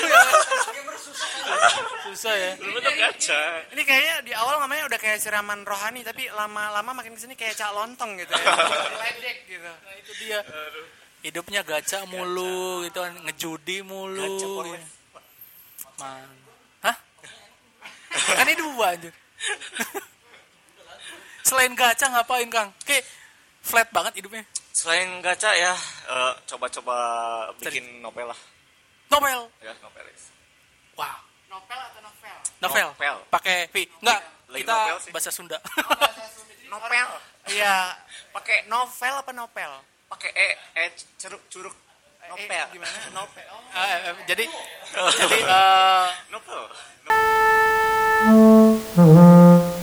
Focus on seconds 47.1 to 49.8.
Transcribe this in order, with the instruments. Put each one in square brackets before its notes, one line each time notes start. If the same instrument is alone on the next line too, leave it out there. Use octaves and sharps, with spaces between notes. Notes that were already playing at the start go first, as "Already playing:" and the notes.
Already playing: [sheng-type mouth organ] A4
[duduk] A3
F3
D#3
F3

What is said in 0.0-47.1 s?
ya. Susah ya. Berbentuk kaca. ini kayaknya di awal namanya udah kayak siraman rohani tapi lama-lama makin ke sini kayak cak lontong gitu ya ledek gitu Nah, itu dia. Hidupnya gacha mulu gitu kan, ngejudi mulu. gitu. Man. Hah? Kan ini dua anjir. Selain gacha ngapain, Kang? Kayak flat banget hidupnya. Selain gacha ya, eh, coba-coba bikin novel lah. Novel. Ya, novelis. Wah, novel atau novel novel. Novel. Pakai V. Enggak, kita novel sih. bahasa Sunda. novel iya Pakai novel apa novel pakai e, e curug curug novel. Eh, gimana novel oh. Ah, eh, jadi jadi eh, Novel. Novel.